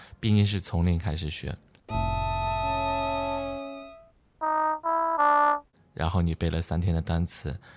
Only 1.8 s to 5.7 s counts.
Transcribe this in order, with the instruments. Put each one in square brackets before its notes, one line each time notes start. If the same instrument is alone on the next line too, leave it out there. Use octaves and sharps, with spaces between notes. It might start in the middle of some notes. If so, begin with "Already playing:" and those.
[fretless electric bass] F1 A2 [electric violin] E5 D#6 [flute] A5
[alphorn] C#4
[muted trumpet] D#4
E4
D4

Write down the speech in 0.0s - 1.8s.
毕竟是从零开始学。